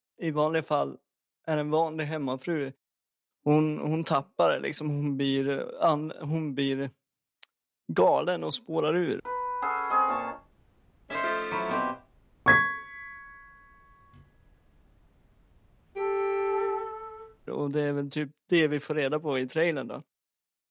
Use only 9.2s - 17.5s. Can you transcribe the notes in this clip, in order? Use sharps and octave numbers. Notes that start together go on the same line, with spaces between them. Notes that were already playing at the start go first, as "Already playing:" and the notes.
B4
C#4 G#4 A4 F#5
C4 G#4 D#5
A#2 C#4 A5 C#6
C#4 C5 D#5 E5
F3 A3 C#4
F#3 E4
B2 C4 G4
C#6 G#6 B6
G4 A4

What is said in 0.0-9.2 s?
i vanliga fall är en vanlig hemmafru, hon, hon tappar det liksom. Hon blir, an, hon blir galen och spårar ur.